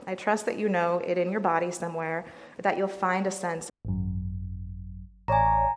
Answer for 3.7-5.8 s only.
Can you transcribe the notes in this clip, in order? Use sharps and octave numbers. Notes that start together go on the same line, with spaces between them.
G#1 F#2
A1 C#5 D5 G#5 A#5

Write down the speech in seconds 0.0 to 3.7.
I trust that you know it in your body somewhere, that you'll find a sense